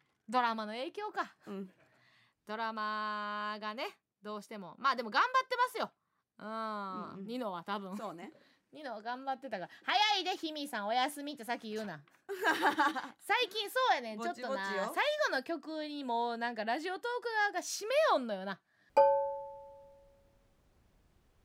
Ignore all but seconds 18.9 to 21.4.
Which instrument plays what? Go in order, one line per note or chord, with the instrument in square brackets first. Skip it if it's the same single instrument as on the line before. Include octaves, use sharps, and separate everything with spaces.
[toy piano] C#5 A5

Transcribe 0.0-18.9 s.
ドラマの影響か。うん。ドラマがねどうしても。まあでも頑張ってますよ。うん、うんうん。ニノは多分。そうね。ニノは頑張ってたから。早いでひみさんおやすみってさっき言うな。最近そうやねんちょっとな。最後の曲にもなんかラジオトーク側が締めよんのよな。